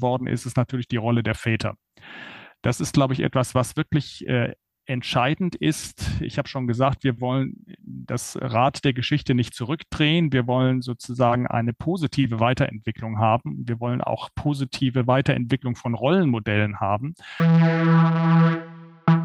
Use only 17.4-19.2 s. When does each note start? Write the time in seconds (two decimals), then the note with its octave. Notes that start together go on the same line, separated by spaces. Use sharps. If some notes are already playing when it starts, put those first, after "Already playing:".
Already playing: E3
19.08 E3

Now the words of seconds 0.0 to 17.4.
worden ist, ist natürlich die Rolle der Väter. Das ist, glaube ich, etwas, was wirklich äh, entscheidend ist, ich habe schon gesagt, wir wollen das Rad der Geschichte nicht zurückdrehen. Wir wollen sozusagen eine positive Weiterentwicklung haben. Wir wollen auch positive Weiterentwicklung von Rollenmodellen haben.